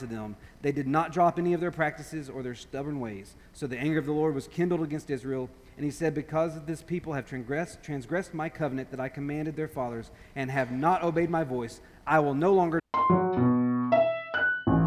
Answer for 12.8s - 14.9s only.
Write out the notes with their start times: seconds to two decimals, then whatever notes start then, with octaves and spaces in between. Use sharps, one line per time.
12.94 C6
13.10 F#3
13.37 B2
13.92 E5
14.34 F#6
14.67 A1